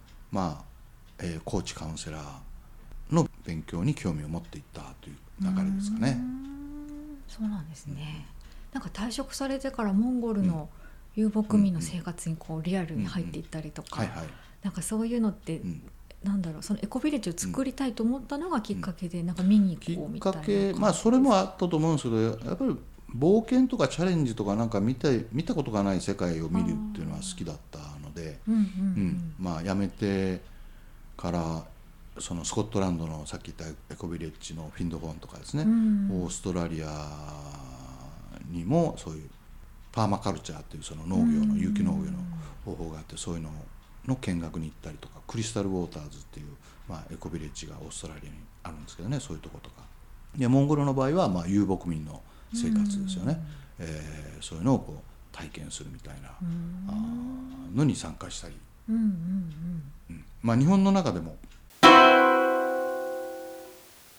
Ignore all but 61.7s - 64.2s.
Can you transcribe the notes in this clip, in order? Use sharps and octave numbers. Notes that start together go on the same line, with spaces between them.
C4 E4 F#4 B4 C5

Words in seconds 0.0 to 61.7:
まあ、えーコーチカウンセラーの勉強に興味を持っていったという流れですかね。う。んそうなんですね。なんか退職されてからモンゴルの遊牧民の生活にこうリアルに入っていったりとか、なんかそういうのって、うん。なんだろうそのエコビレッジを作りたいと思ったのがきっかけで、なんか見にきっ行こうみたいなか？けまあそれもあったと思うんですけどやっぱり冒険とかチャレンジとかなんか見て見たことがない世界を見るっていうのは好きだったので、うんうんうんまあ辞めてからそのスコットランドのさっき言ったエコビレッジのフィンドフォンとかですね、うん。オーストラリアにもそういうパーマカルチャーっていうその農業の有機農業の方法があってそういうのの見学に行ったりとかクリスタルウォーターズっていう、まあ、エコビレッジがオーストラリアにあるんですけどねそういうとことか。でモンゴルの場合は、まあ、遊牧民の生活ですよね、えーそういうのをこう体験するみたいな、うん。あーのに参加したり、うんうんうん。まあ、日本の中でも